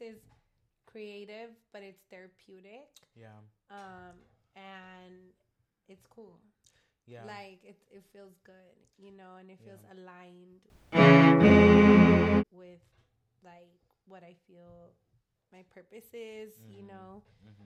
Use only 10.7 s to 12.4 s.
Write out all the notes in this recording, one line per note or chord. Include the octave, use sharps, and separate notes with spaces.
C#3 E3
F2 G#3